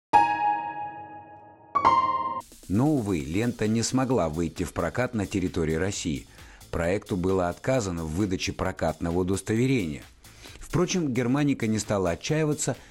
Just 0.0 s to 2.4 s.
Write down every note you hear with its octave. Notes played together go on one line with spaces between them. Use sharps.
G#5 A#5
C#6
A#5 C6